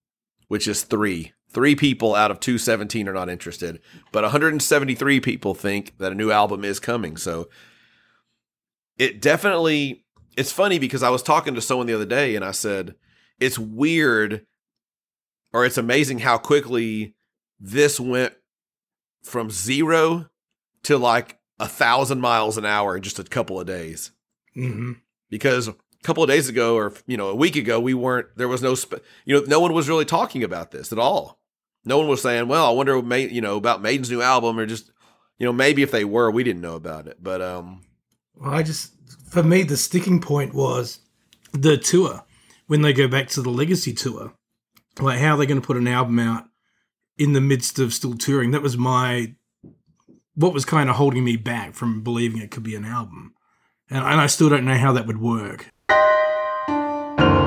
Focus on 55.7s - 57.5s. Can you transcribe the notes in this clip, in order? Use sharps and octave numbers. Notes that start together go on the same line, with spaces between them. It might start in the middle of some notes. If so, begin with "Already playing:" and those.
D#5 G5 C6 F#6 A#6 B6
D4
F#1 D2 C4 C5 F6 F7